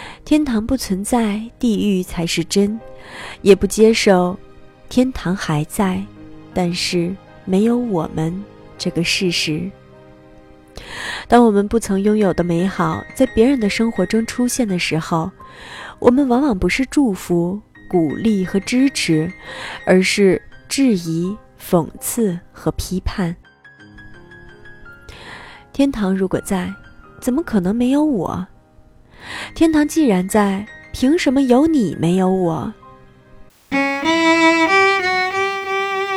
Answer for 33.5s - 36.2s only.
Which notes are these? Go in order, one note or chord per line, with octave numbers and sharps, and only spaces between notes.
C#4
E4
G4
F#4
G4
G4